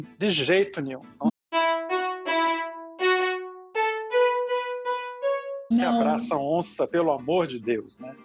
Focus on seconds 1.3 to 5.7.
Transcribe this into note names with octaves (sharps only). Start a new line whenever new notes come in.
E4
F#4
E4
F#4
A4
B4
B4
B4
C#5